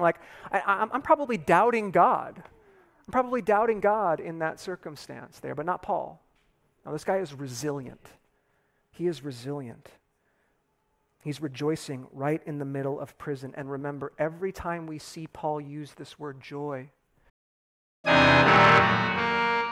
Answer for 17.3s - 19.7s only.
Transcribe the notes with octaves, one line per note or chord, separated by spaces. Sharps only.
E2 C3 D4 D#4 G#5 D#6
F#2 A#2 D#3 F#3 G3 A3
F#4
A#3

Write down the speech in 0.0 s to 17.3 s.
Like I, I'm probably doubting God. I'm probably doubting God in that circumstance there, but not Paul. Now, this guy is resilient. He is resilient. He's rejoicing right in the middle of prison. And remember, every time we see Paul use this word joy